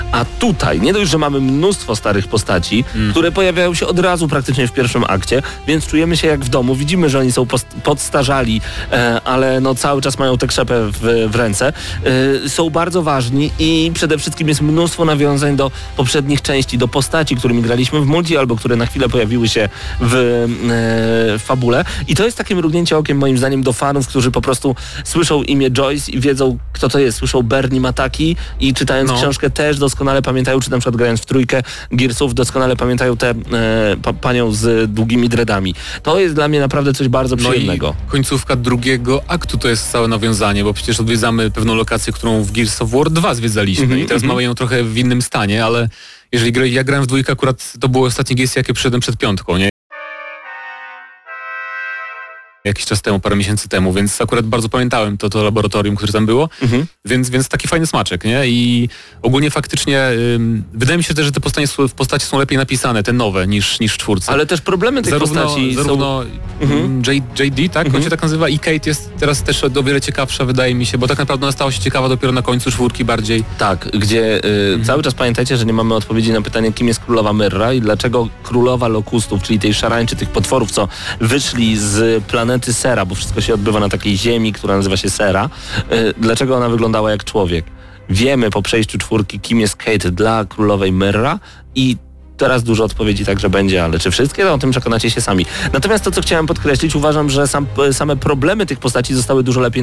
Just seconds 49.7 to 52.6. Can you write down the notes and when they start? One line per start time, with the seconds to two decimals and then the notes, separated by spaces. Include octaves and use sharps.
49.92 D4 D#4 C#5 D5
50.44 B3 C4 F#4 C5 A#5
51.27 F#4 A#4 C5 E5 G5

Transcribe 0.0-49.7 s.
a tutaj nie dość, że mamy mnóstwo starych postaci, które pojawiają się od razu praktycznie w pierwszym akcie, więc czujemy się jak w domu, widzimy, że oni są podstarzali, e, ale no cały czas mają tę krzepę w, w ręce, e, są bardzo ważni i przede wszystkim jest mnóstwo nawiązań do poprzednich części, do postaci, którymi graliśmy w multi albo które na chwilę pojawiły się w e, fabule. I to jest takie mrugnięcie okiem moim zdaniem do fanów, którzy po prostu słyszą imię Joyce i wiedzą kto to jest, słyszą Bernie Mataki i czytając No. książkę też doskonale pamiętają, czy na przykład grając w trójkę Gearsów doskonale pamiętają tę e, pa, panią z długimi dreadami. To jest dla mnie naprawdę coś bardzo No przyjemnego. końcówka drugiego aktu to jest całe nawiązanie, bo przecież odwiedzamy pewną lokację, którą w Gears of War 2 zwiedzaliśmy Mhm, i teraz mhm. mamy ją trochę w innym stanie, ale jeżeli ja grałem w dwójkę, akurat to było ostatnie GSC, jakie przyszedłem przed piątką, nie?